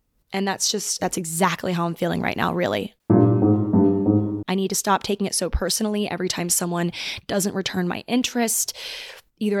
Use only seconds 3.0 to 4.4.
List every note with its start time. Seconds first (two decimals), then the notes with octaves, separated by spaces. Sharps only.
3.10 G2 A#2
3.42 G#2
3.73 G2
4.06 G#2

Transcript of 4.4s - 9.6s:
I need to stop taking it so personally every time someone doesn't return my interest, either